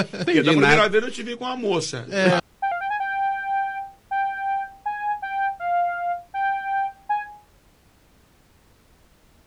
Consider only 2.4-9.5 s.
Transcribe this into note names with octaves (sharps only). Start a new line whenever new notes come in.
G5
F5
G5
G#5
G5
G5
G#5
G5
F5
G5
G#5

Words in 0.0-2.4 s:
porque da primeira nada. vez eu te vi com uma moça. É.